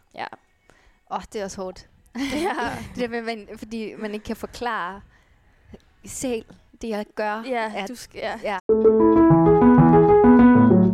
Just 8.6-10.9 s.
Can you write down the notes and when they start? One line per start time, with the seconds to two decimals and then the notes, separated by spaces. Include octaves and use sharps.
8.69 A3
8.85 A3
9.00 E4
9.16 E4
9.30 E3
9.46 G#4
9.61 B3
9.78 E3
9.93 G#4
10.08 G#4
10.24 B3
10.39 B3
10.55 A2
10.70 F#3